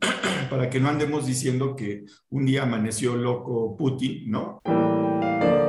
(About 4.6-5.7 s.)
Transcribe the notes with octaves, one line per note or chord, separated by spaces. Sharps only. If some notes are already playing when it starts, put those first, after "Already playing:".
A2 E3 G3 A#3 G5
G5
F5
D3 F3 A#3 D5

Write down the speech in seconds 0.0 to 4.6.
para que no andemos diciendo que un día amaneció loco Putin, ¿no?